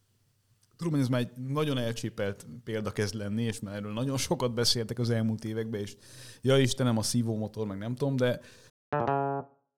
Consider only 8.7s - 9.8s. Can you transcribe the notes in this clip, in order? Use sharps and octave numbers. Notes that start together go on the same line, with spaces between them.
D3
A#2
C#3